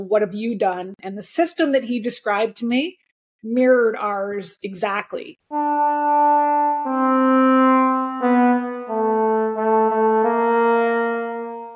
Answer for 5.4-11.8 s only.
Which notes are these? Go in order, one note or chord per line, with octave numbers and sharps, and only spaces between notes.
D4
C4
B3
A3
A3
A3
A#3